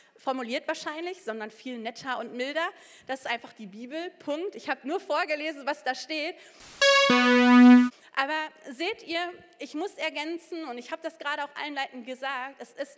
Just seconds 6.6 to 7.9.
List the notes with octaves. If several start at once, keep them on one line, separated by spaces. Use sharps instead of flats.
C#5
B3